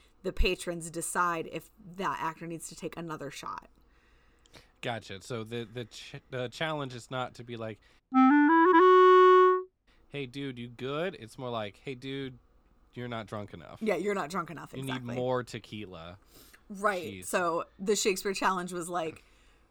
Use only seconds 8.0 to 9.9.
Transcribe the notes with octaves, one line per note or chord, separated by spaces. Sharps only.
C4
D4
E4
F#4
E4
F#4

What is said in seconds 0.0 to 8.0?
the patrons decide if that actor needs to take another shot. Gotcha. So the the ch- the challenge is not to be like,